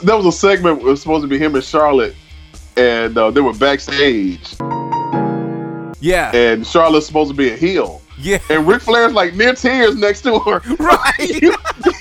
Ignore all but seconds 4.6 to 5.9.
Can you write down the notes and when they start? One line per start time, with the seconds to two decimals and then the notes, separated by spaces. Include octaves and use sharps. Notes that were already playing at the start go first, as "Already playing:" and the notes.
Already playing: C#3 E3 A#3 B5
4.71 A#5
4.92 A#5
5.12 C#3 E3 G3 A#3 G#5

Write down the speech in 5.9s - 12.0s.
Yeah. And Charlotte's supposed to be a heel. Yeah. And Ric Flair's like near tears next to her. Right.